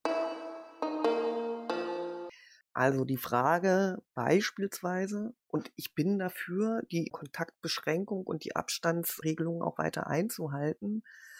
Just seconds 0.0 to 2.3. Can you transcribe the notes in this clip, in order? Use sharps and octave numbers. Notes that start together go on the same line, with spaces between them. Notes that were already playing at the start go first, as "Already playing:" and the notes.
E4
D#4
A#3
F3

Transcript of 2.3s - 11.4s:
Also die Frage beispielsweise, und ich bin dafür, die Kontaktbeschränkung und die Abstandsregelung auch weiter einzuhalten,